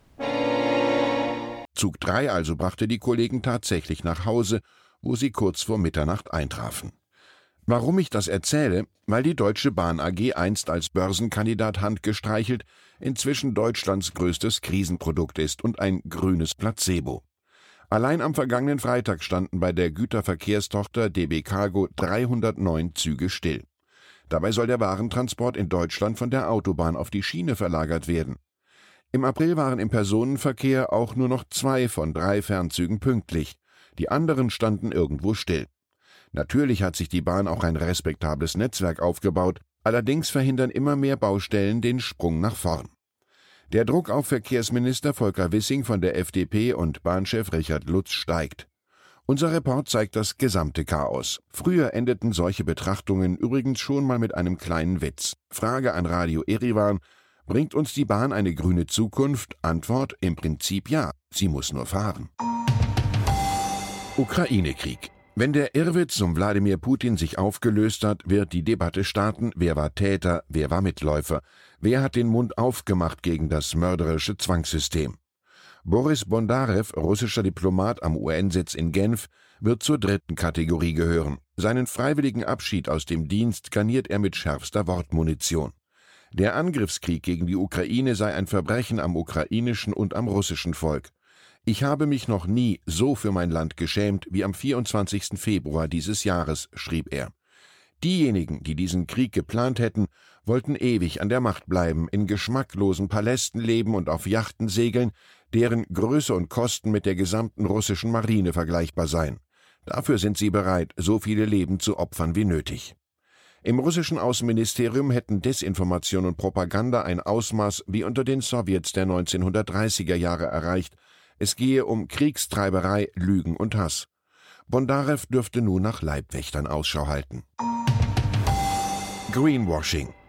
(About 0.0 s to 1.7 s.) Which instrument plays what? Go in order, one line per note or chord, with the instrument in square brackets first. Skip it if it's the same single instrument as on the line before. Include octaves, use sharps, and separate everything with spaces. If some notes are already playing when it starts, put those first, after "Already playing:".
[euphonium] A#2 [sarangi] D3 [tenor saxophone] C#4 [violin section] F4 B4 A#5